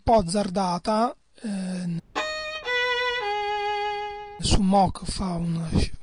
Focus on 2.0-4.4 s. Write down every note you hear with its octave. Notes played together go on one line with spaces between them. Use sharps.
D#5
B4
G#4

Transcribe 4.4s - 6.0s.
su Mock fa una